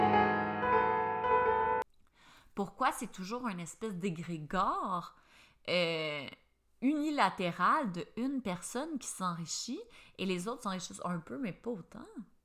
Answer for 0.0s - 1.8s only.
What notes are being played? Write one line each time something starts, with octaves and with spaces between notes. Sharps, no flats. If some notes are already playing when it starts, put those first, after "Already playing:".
Already playing: G#2 E3 G#3 F#4 G#4 A4
G#4
B4
A4
B4
A4
A4
B4